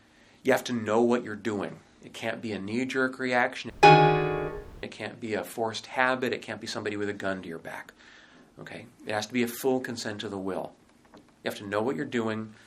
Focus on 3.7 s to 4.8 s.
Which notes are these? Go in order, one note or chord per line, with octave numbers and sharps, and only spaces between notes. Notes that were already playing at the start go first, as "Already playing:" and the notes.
D3 D#3 F#4 G#4 G#5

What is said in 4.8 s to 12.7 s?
It can't be a forced habit. It can't be somebody with a gun to your back. Okay? It has to be a full consent to the will. You have to know what you're doing.